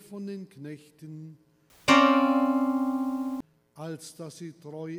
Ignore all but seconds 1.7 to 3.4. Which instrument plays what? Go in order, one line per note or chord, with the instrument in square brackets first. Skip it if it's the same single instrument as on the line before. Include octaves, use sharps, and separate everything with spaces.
[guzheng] C4 C#4 D5 F5 G5 A#5